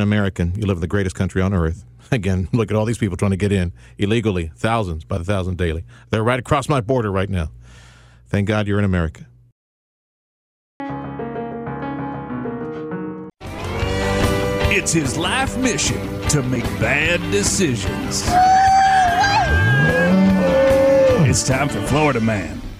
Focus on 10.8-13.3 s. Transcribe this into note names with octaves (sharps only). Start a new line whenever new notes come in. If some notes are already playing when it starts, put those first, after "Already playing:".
Already playing: C#4
C#2
C#2
A#3
A#3
A#3
C#2
C#4
C#2
C#2
B2
A#3
D#3
D#3
F#3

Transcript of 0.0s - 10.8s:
American. You live in the greatest country on earth. Again, look at all these people trying to get in illegally, thousands by the thousand daily. They're right across my border right now. Thank God you're in America.